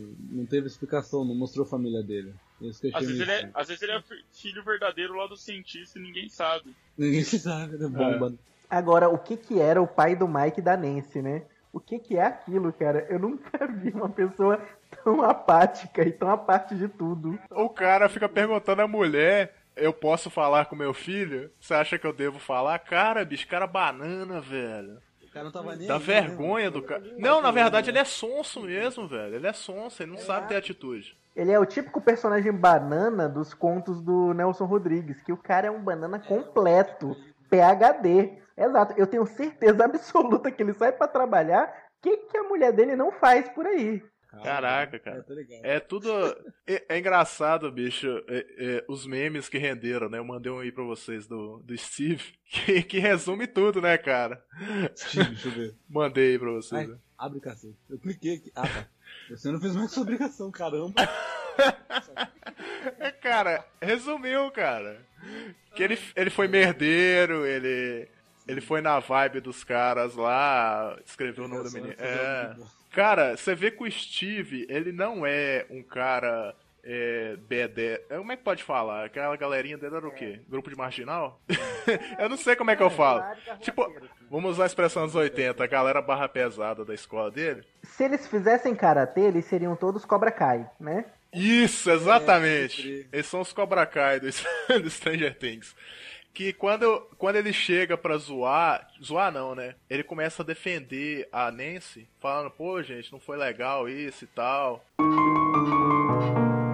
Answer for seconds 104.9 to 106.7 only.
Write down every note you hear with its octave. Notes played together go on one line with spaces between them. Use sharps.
D#3 C#6
C6
D#3
C#6
D3 D6
C#6
D3
C6
B2
A#3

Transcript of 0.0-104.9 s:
não teve explicação, não mostrou a família dele. Isso que eu às vezes, ele é, às vezes ele é fi- filho verdadeiro lá do cientista e ninguém sabe. Ninguém sabe, né? Bomba. Agora, o que que era o pai do Mike e da Nancy, né? O que que é aquilo, cara? Eu nunca vi uma pessoa tão apática e tão à parte de tudo. O cara fica perguntando à mulher: Eu posso falar com meu filho? Você acha que eu devo falar? Cara, bicho, cara banana, velho. O cara não tava nem Dá aí, né, vergonha do cara. Não, na verdade ele é sonso mesmo, velho. Ele é sonso, ele não sabe ter atitude. Ele é o típico personagem banana dos contos do Nelson Rodrigues, que o cara é um banana completo, PhD. Exato, eu tenho certeza absoluta que ele sai pra trabalhar, o que, que a mulher dele não faz por aí? Caraca, cara. É tudo. É, é engraçado, bicho, é- é, os memes que renderam, né? Eu mandei um aí pra vocês do, do Steve, que, que resume tudo, né, cara? Deixa eu ver. Mandei aí pra vocês. Ai, né? abre cacete. Eu cliquei aqui. Ah, tá. Você não fez mais sua obrigação, caramba. É, cara, resumiu, cara. Que ele, ele foi merdeiro, ele. Ele foi na vibe dos caras lá, escreveu o nome do menino. É. Cara, você vê que o Steve, ele não é um cara. É, B10. É, Como é que pode falar? Aquela galerinha dele era o quê? Grupo de marginal? eu não sei como é que eu falo. Tipo, vamos usar a expressão dos 80, a galera barra pesada da escola dele. Se eles fizessem karatê, eles seriam todos Cobra Kai, né? Isso, exatamente. Eles são os Cobra Kai do, do Stranger Things. Que quando, quando ele chega pra zoar, zoar não, né? Ele começa a defender a Nancy, falando, pô, gente, não foi legal isso e tal.